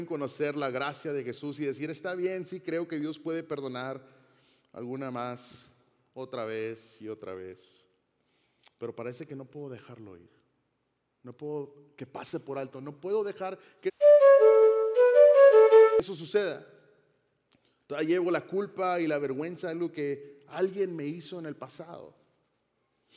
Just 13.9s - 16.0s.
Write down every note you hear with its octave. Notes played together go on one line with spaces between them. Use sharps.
D5
C#5
A4
B4
D5
C#5
A4
A4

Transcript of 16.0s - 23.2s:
eso suceda. Todavía llevo la culpa y la vergüenza de lo que alguien me hizo en el pasado.